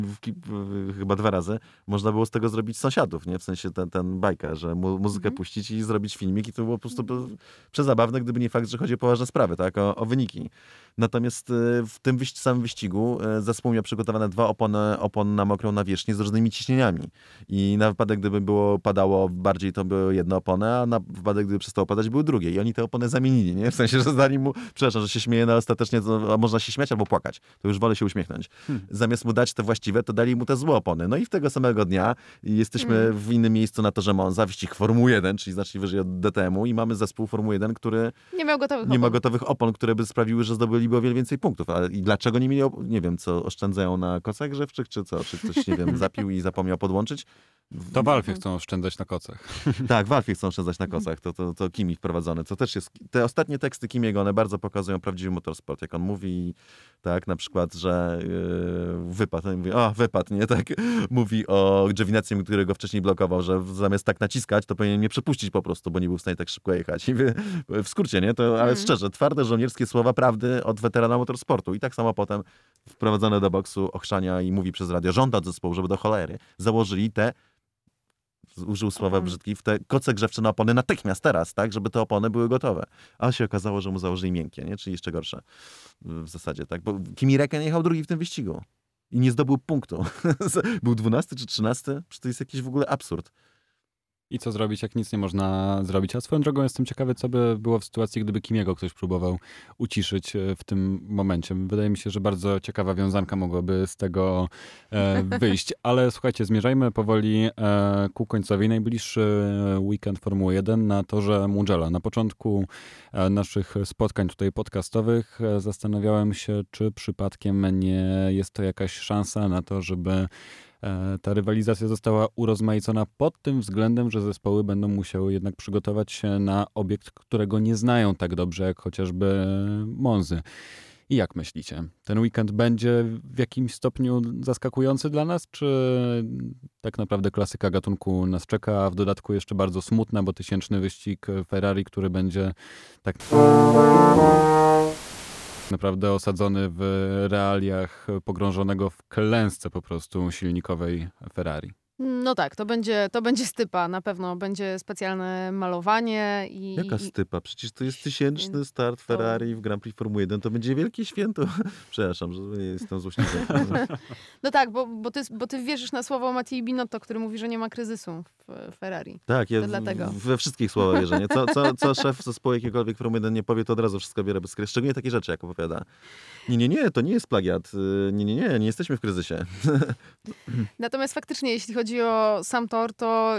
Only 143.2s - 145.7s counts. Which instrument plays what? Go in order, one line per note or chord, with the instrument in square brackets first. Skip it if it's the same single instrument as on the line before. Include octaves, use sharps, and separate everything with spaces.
[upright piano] A#2 [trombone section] D3
[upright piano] A#3
[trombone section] D3 [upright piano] A#3
[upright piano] F3
[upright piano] D2 [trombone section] D#3